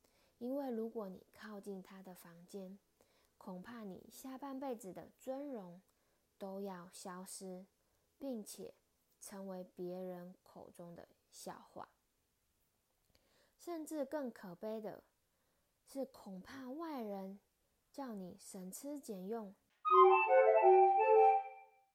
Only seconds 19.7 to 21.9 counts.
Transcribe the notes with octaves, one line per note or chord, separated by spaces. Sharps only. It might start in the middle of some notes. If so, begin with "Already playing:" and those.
D#6
F#4 C6
G5
A5
A4 C5 F#5
E5
A5
F#4 G5
G5
A4 C5 A5
G5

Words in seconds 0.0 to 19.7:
因为如果你靠近他的房间，恐怕你下半辈子的尊荣都要消失，并且成为别人口中的笑话。甚至更可悲的是，恐怕外人叫你省吃俭用、